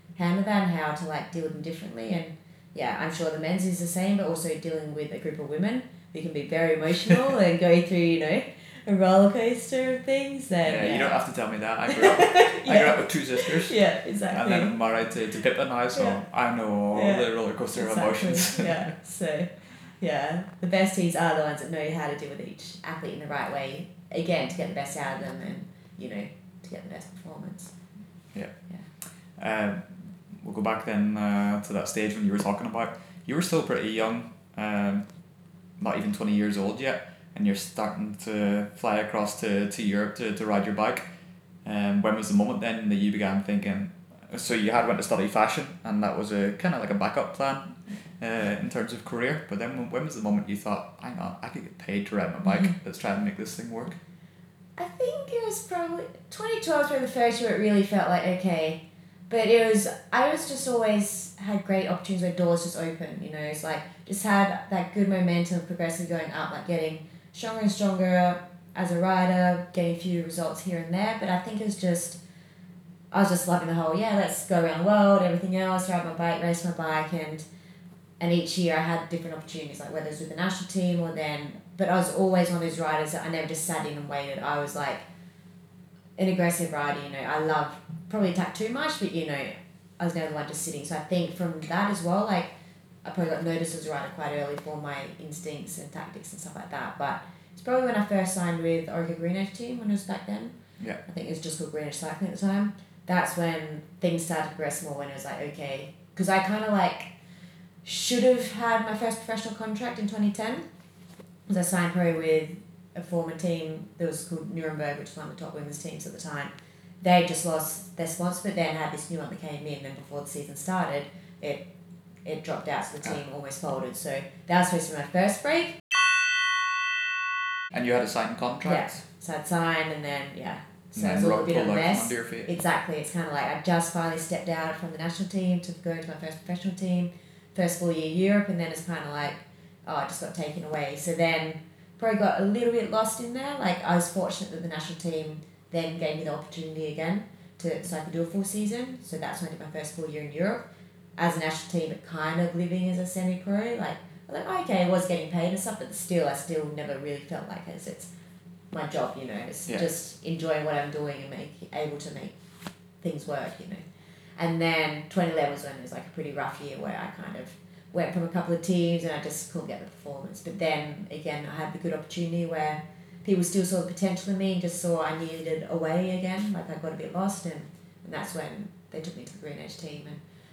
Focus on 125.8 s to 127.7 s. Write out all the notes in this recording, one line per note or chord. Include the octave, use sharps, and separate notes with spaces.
C#6 F#6 A#6 B6 E7 G7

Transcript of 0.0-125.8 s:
handle that and how to like deal with them differently. And yeah, I'm sure the men's is the same, but also dealing with a group of women who can be very emotional and go through you know a roller coaster of things. Then Yeah, yeah, you don't have to tell me that. I grew up, I grew up with two sisters. yeah, exactly. And then married to, to Pippa now, so Yeah. I know all Yeah. the roller coaster of emotions. yeah. So, yeah, the best teams are the ones that know how to deal with each athlete in the right way. Again, to get the best out of them, and you know, to get the best performance. Yeah. Um, we'll go back then uh, to that stage when you were talking about. You were still pretty young, um, not even 20 years old yet, and you're starting to fly across to, to Europe to, to ride your bike. Um, when was the moment then that you began thinking? So you had went to study fashion, and that was a kind of like a backup plan uh, in terms of career. But then when, when was the moment you thought, hang on, I could get paid to ride my bike. Let's try and make this thing work. I think it was probably twenty twelve was probably the first year it really felt like okay, but it was I was just always had great opportunities where doors just open. You know, it's like just had that good momentum progressively going up, like getting stronger and stronger as a rider, getting a few results here and there. But I think it was just I was just loving the whole yeah, let's go around the world, everything else, ride my bike, race my bike, and and each year I had different opportunities, like whether it's with the national team or then. But I was always one of those riders that I never just sat in and waited. I was like an aggressive rider. You know, I love probably attack too much, but you know, I was never the one just sitting. So I think from that as well, like I probably got noticed as a rider quite early for my instincts and tactics and stuff like that. But it's probably when I first signed with Orica GreenEDGE team when it was back then. Yeah. I think it was just called GreenEDGE Cycling at the time. That's when things started to progress more. When it was like okay, because I kind of like should have had my first professional contract in twenty ten. Because I signed pro with a former team that was called Nuremberg, which was one of the top women's teams at the time. They just lost their sponsor, but then had this new one that came in, and then before the season started, it it dropped out, so the ah. team almost folded. So that was supposed to be my first break.